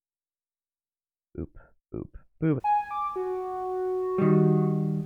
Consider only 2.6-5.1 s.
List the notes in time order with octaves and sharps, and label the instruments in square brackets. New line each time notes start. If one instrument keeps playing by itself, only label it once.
[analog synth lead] G#5
D6
F#4
[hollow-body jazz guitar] D#3 G3